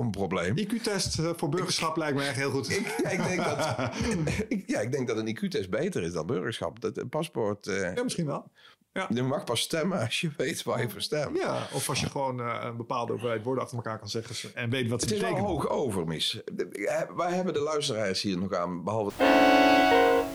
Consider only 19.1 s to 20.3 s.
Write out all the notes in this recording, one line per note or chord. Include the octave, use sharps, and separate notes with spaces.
C#4 D4 E4 A4 C5 F#5
A#4 C5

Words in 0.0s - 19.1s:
een probleem. IQ-test eh, voor burgerschap lijkt me echt heel goed. Ik, ja, ik denk dat, ja, ik denk dat een IQ-test beter is dan burgerschap. Dat een paspoort, eh, ja, misschien wel. Ja. je mag pas stemmen als je weet waar je voor stemt. Ja, of als je gewoon eh, een bepaalde hoeveelheid woorden achter elkaar kan zeggen en weet wat ze Het is wel betekenen. hoog over, mis. Wij hebben de luisteraars hier nog aan, behalve